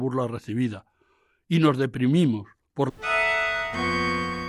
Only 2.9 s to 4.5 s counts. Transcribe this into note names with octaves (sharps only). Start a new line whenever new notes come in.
A4 E5 F#5 A#5 D#6
F2 A#3 B3 F4 C#6 G6